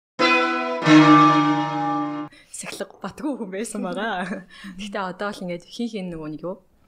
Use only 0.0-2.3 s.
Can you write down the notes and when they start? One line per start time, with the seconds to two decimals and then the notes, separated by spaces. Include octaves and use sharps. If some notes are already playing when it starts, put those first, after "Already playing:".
0.19 B3 E4 B4
0.82 A#2 D3